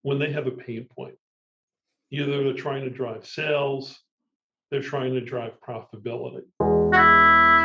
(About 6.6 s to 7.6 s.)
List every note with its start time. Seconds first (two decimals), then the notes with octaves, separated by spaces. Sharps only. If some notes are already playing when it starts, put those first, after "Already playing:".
Already playing: E2 B2 G#3
6.93 F#4
6.97 E4